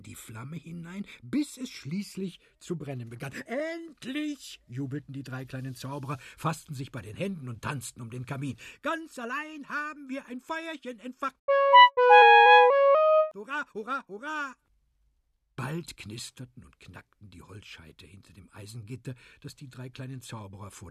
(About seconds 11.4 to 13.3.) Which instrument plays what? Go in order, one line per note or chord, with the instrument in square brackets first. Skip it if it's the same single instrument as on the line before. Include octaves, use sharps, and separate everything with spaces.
[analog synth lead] C#5
[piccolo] B5
[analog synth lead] B4
[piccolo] G#5
[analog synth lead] A#4
B4
C#5
D#5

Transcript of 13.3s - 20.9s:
Hurra, hurra, hurra! Bald knisterten und knackten die Holzscheite hinter dem Eisengitter, das die drei kleinen Zauberer vor